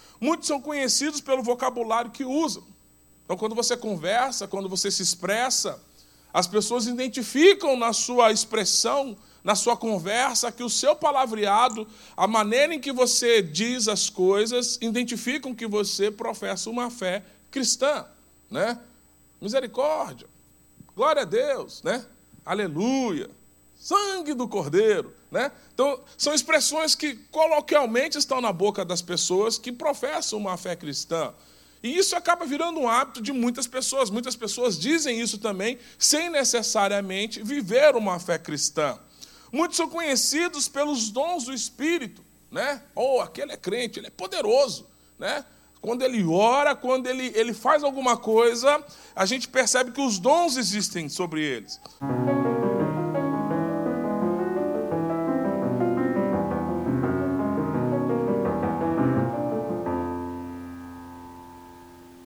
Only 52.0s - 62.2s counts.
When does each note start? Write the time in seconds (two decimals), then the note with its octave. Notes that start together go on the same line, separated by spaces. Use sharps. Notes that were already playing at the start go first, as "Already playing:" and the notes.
Already playing: C#3
52.09 B2
52.27 C#4
52.45 A#3
52.63 G3
52.80 D#3
52.97 F4
53.14 C#4
53.33 G#3
53.50 E3
53.68 D4
53.86 B3
54.04 G#3
54.22 F3
54.39 F#4
54.56 D4
54.74 A3
54.91 E3
55.10 E4
55.27 C4
55.44 G3
55.62 B2
55.80 F4
55.97 C4
56.16 G3
56.33 E2
56.51 E2
56.68 F3
56.86 C3
57.03 F#2
57.21 C#4
57.39 G#3
57.57 D#3
57.74 B2
57.92 C#4
58.09 A#3
58.28 G3
58.45 E2
58.63 E2
58.81 E3
58.98 C3
59.16 A#2
59.33 D4
59.52 A3
59.69 F3
59.86 F2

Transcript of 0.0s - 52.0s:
Muitos são conhecidos pelo vocabulário que usam. Então, quando você conversa, quando você se expressa, as pessoas identificam na sua expressão, na sua conversa, que o seu palavreado, a maneira em que você diz as coisas, identificam que você professa uma fé cristã. Né? Misericórdia. Glória a Deus, né? Aleluia. Sangue do Cordeiro, né? Então, são expressões que coloquialmente estão na boca das pessoas que professam uma fé cristã. E isso acaba virando um hábito de muitas pessoas. Muitas pessoas dizem isso também, sem necessariamente viver uma fé cristã. Muitos são conhecidos pelos dons do Espírito, né? Oh, aquele é crente, ele é poderoso, né? Quando ele ora, quando ele, ele faz alguma coisa, a gente percebe que os dons existem sobre eles.